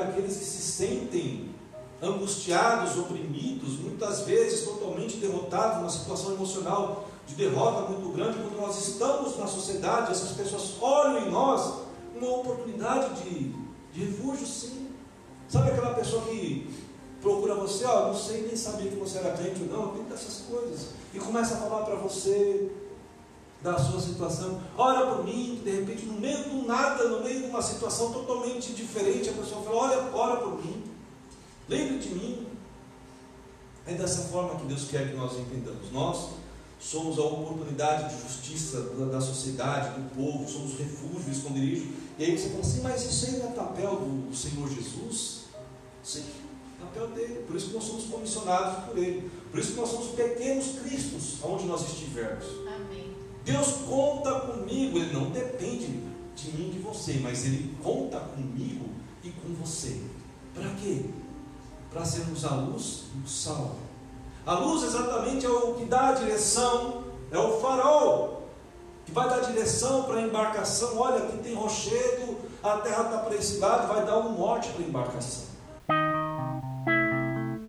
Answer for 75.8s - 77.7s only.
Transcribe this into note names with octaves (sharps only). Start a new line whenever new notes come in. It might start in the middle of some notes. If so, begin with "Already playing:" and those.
D#3 D#4 D#5
D#3
C3
C3
A3 E4 E5
C3
A3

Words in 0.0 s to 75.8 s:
aqueles que se sentem angustiados, oprimidos, muitas vezes totalmente derrotados, numa situação emocional de derrota muito grande, quando nós estamos na sociedade, essas pessoas olham em nós uma oportunidade de, de refúgio, sim. Sabe aquela pessoa que procura você, ó, não sei nem sabia que você era crente ou não, tem dessas coisas, e começa a falar para você da sua situação, ora por mim, de repente, no meio do nada, no meio de uma situação totalmente diferente, a pessoa fala, olha, ora por mim, lembre de mim. É dessa forma que Deus quer que nós entendamos. Nós somos a oportunidade de justiça da, da sociedade, do povo, somos refúgio, esconderijo. E aí você fala assim, mas isso aí não é papel do, do Senhor Jesus? Sim, papel dele. Por isso que nós somos comissionados por ele. Por isso que nós somos pequenos cristos, aonde nós estivermos. Amém. Deus conta comigo, ele não depende de mim, de você, mas ele conta comigo e com você. Para quê? Para sermos a luz e o sal a luz exatamente é o que dá a direção, é o farol que vai dar direção para a embarcação. Olha, aqui tem rochedo, a terra está para esse lado, vai dar um norte para a embarcação.